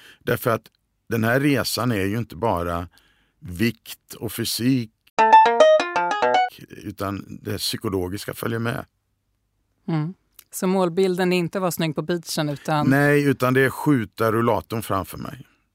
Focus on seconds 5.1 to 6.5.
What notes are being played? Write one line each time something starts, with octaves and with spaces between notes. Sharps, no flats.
A3
A5
A#3
D#5
F4
F3
G#4
B2
F#5